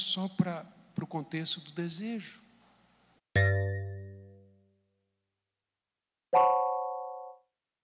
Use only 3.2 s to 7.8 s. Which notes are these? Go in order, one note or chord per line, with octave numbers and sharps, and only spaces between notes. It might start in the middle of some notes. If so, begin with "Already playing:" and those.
G2 A6 A#6
C5 C#5 F#5 A5 B5 C#6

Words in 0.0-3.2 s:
só para o contexto do desejo.